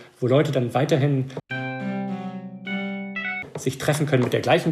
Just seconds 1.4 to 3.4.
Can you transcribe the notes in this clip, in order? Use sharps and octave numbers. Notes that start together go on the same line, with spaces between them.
C3 G5
G3
F#3
G3 F#5
E5
F#5